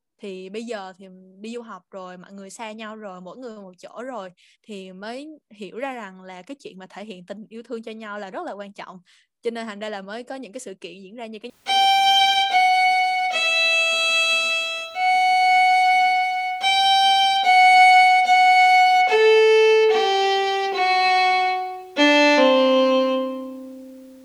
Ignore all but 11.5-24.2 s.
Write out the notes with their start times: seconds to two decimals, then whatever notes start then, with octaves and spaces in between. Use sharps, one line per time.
11.68 G5
12.51 F#5
13.33 E5
14.97 F#5
16.62 G5
17.45 F#5
18.27 F#5
19.09 A4
19.91 G4
20.74 F#4
21.98 D4
22.38 C4